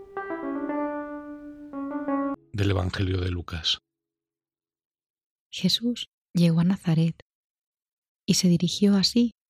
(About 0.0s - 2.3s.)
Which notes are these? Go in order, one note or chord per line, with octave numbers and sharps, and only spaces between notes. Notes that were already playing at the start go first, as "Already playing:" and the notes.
Already playing: G4
G4
E4
C#4
D4
D4
C#4
D4
C#4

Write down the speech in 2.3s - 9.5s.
del Evangelio de Lucas. Jesús llegó a Nazaret y se dirigió así